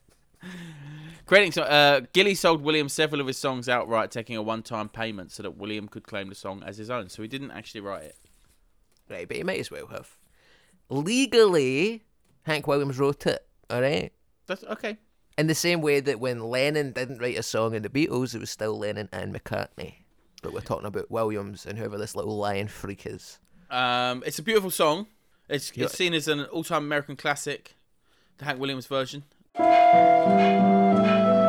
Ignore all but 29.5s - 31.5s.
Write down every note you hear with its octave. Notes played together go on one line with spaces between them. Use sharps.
E4 F5
E3
G3 F5
G3
A2 E5
B3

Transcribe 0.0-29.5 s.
Crediting uh, Gilley sold William several of his songs outright, taking a one-time payment so that William could claim the song as his own. So he didn't actually write it. Right, but he might as well have. Legally, Hank Williams wrote it, alright? That's okay. In the same way that when Lennon didn't write a song in the Beatles, it was still Lennon and McCartney. But we're talking about Williams and whoever this little lion freak is. Um, it's a beautiful song. It's it's seen as an all-time American classic, the Hank Williams version.